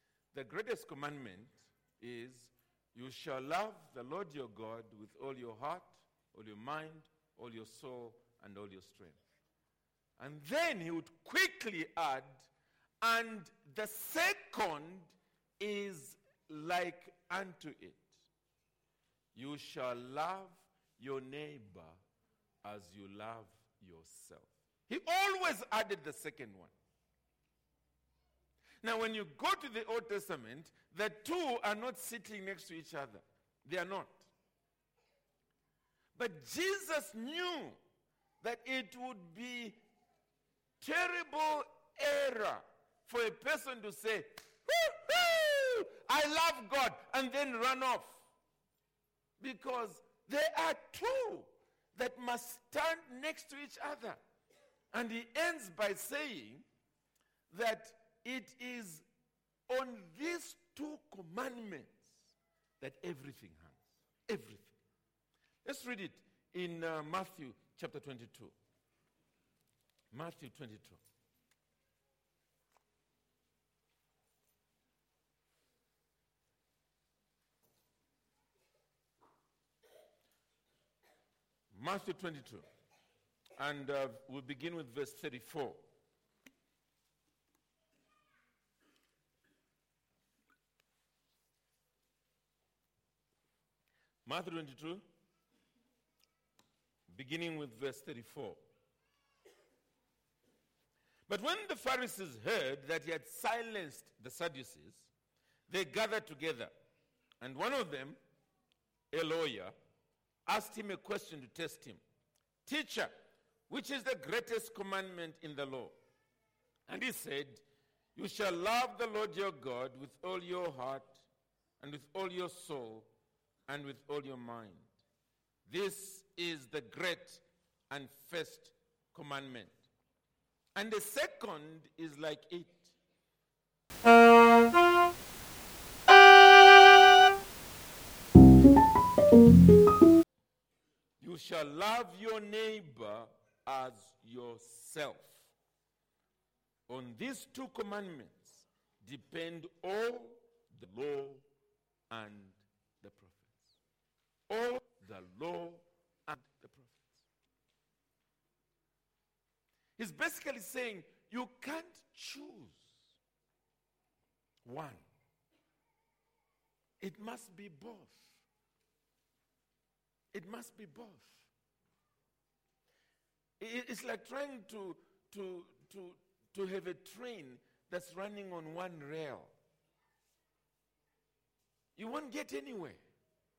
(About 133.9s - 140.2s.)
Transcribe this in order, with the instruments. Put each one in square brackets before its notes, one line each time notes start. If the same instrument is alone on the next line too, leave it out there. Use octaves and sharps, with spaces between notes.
[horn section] A#3
F4
[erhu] G4 [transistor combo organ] F#5
[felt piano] C2
C#4
A5
B5
D5
A#3
F1
G#4
D#6
E4